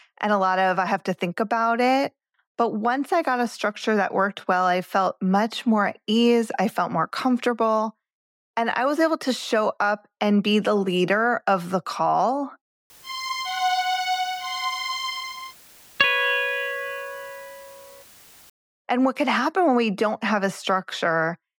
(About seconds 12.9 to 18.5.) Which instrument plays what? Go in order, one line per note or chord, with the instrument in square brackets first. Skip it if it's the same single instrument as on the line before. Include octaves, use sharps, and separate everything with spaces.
[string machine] C6
F#5
C6
[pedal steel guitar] B4 C#5